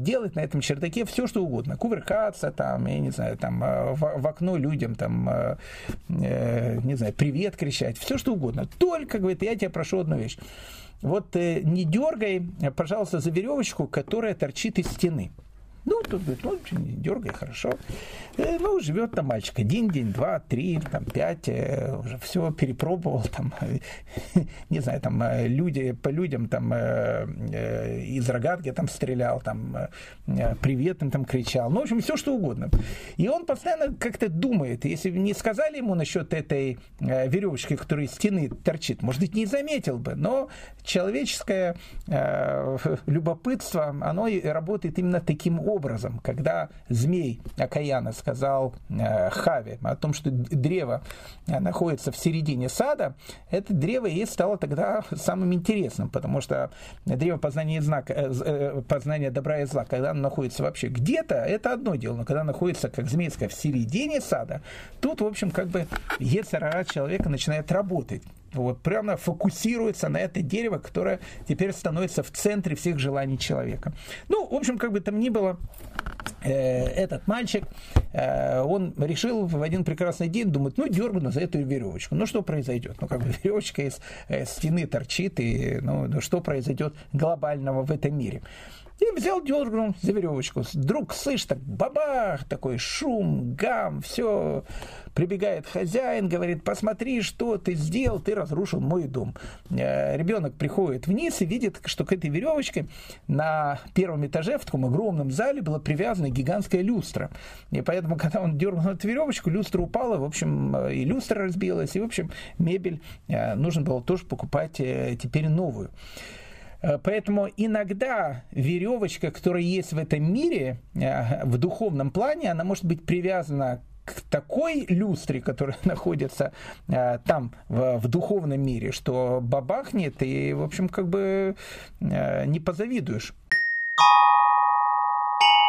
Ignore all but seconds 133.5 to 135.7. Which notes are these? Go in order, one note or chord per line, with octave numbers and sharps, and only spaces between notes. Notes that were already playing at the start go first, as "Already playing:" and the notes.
A#6
G#5 A#5 B5 C#6 D#6
G#5 A#5 C#7 F7 F#7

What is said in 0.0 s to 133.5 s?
делать на этом чердаке все, что угодно. Кувыркаться там, я не знаю, там в окно людям там, не знаю, привет кричать, все, что угодно. Только, говорит, я тебя прошу одну вещь. Вот не дергай, пожалуйста, за веревочку, которая торчит из стены. Ну, тут ну, не дергай, хорошо. Э, ну, живет там мальчик один день, два, три, там, пять, э, уже все перепробовал, там, не знаю, там, э, люди, по людям там из рогатки там стрелял, там, привет им там кричал, ну, в общем, все что угодно. И он постоянно как-то думает, если не сказали ему насчет этой веревочки, которая из стены торчит, может быть, не заметил бы, но человеческое любопытство, оно работает именно таким образом образом, когда змей Акаяна сказал э, Хаве о том, что древо э, находится в середине сада, это древо и стало тогда самым интересным, потому что древо познания, знака, э, познания добра и зла, когда оно находится вообще где-то, это одно дело, но когда находится, как змей сказал, в середине сада, тут, в общем, как бы Ецарара человека начинает работать вот прямо фокусируется на это дерево, которое теперь становится в центре всех желаний человека. Ну, в общем, как бы там ни было, э, этот мальчик, э, он решил в один прекрасный день думать, ну, дергну за эту веревочку. Ну, что произойдет? Ну, как бы веревочка из э, стены торчит, и ну, ну, что произойдет глобального в этом мире? И взял, дергнул за веревочку. Вдруг, слышь, так бабах, такой шум, гам, все. Прибегает хозяин, говорит, посмотри, что ты сделал, ты разрушил мой дом. Э, Ребенок приходит вниз и видит, что к этой веревочке на первом этаже в таком огромном зале была привязана гигантская люстра. И поэтому, когда он дернул эту веревочку, люстра упала, в общем, и люстра разбилась, и, в общем, мебель э, нужно было тоже покупать э, теперь новую. Э, поэтому иногда веревочка, которая есть в этом мире, э, в духовном плане, она может быть привязана к такой люстре, которая находится э, там, в, духовном мире, что бабахнет, и, в общем, как бы не позавидуешь